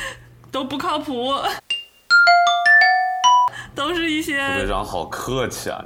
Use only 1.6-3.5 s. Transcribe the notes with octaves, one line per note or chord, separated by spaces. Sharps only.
F7
F6
F5
D6
A6
F#5
B5